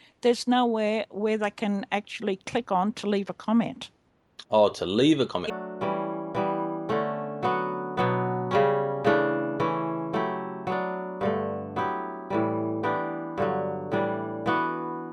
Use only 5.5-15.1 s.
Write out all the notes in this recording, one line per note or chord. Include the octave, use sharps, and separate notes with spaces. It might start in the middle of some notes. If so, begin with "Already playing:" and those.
Already playing: F#3 A3 D4 F#4
E3 G3 C#4
E3 G3 B3
D3 A3 C#4
F#3 B3 F#4
B2 F#3 B3
C#3 G3 C#4
C#3 E3 A3 D4
E3 A3 C#4
F#3 A3 E4 G4
F#3 B3 D4
G2 D3 A3
F#3 B3 E4 G4
A2 E3 G3
E3 B3 D4 G4
G2 D3 F#3
A2 E3 G3 D4
E3 B3 F#4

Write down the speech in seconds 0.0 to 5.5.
there's nowhere where they can actually click on to leave a comment. Oh, to leave a comment.